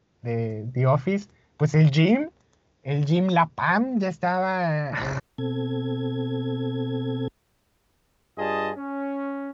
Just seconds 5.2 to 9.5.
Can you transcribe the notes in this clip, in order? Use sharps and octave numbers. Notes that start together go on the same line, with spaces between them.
B2 C4 A4 G#6
G2 G3 F4 G#4 D#5 A5
C#4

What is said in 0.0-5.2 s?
de The Office, pues el Jim, el Jim, la Pam ya estaba eh,